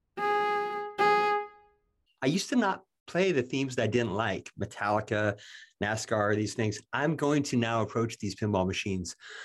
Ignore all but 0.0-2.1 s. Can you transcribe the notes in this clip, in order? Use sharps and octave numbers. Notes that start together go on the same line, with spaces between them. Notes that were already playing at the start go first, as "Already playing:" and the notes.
G#4
G#4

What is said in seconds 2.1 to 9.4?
I used to not play the themes that I didn't like, Metallica, NASCAR, these things. I'm going to now approach these pinball machines